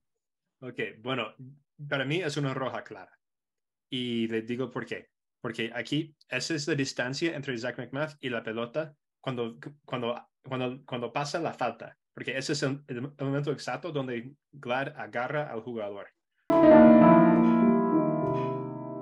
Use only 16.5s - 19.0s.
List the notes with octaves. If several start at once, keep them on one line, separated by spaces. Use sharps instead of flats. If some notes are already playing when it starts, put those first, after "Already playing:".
Already playing: D3 F#3 E4
D#4
A#3 D4
F3 E4
A#3
G3
D#3
C3